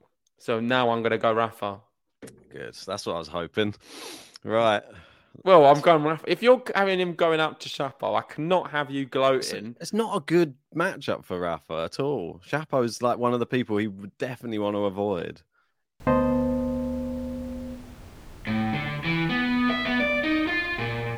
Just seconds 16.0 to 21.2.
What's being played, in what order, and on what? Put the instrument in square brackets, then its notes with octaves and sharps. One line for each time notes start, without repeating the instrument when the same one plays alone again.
[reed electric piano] D2 B3 C5 D#5 A5
[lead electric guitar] A2
D3
E3
B3
E5
B3
D5
D#4
F4
A#2